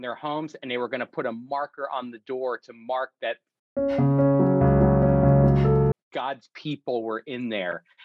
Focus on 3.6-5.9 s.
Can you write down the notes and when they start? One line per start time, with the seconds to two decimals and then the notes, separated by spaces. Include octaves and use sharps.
3.77 C#4
3.98 C#3
4.18 C#4
4.39 F#3
4.61 C#2
4.81 F#3
5.02 C#4
5.23 C#2
5.44 F#3
5.64 A4